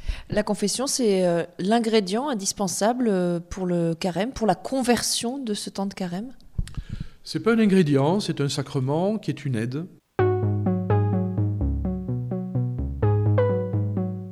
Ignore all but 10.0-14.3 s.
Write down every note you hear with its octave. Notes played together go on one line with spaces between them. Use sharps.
G#2 F#4
G#2
F#3
G#2 G#4
F#3
G#2
C#2
F#3
B2
F#3
B2
C#2
G#2 G#4
G#2
B4
F#3
G#2
F#3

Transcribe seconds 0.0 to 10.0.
La confession, c'est euh, l'ingrédient indispensable pour le carême, pour la conversion de ce temps de carême c'est pas un ingrédient, c'est un sacrement qui est une aide,